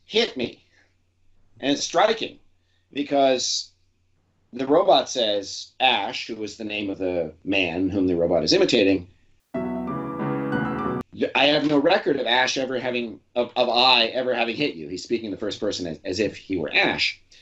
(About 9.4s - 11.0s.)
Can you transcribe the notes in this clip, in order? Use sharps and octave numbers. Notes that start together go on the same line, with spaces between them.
E2 B2 F#3 E5
E5
E5
D2 C#3 E3 D6
C#2 C#3 E3
E1 D2 C#3 E3 F#6
E6
D6
B2 F#3